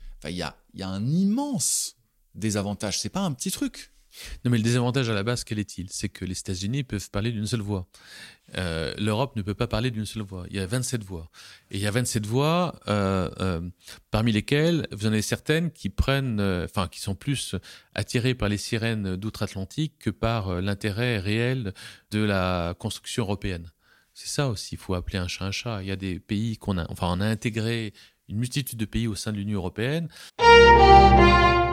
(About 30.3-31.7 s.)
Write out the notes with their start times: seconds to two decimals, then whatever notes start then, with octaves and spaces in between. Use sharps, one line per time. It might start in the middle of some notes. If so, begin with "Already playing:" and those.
30.41 C2 A#2 A#4
30.80 G4
31.19 F4